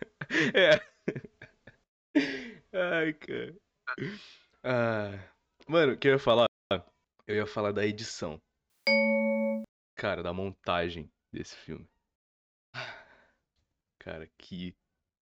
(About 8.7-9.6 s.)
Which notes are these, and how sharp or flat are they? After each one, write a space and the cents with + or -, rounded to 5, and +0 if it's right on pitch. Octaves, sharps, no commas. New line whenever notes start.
A3 +0 C#5 +10